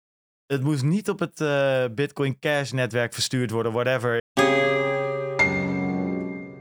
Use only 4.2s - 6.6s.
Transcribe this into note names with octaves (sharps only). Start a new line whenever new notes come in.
C#3 C4 G4 G#4
C#2 F#2 B2 C7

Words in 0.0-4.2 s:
het moest niet op het uh, Bitcoin Cash netwerk verstuurd worden, whatever.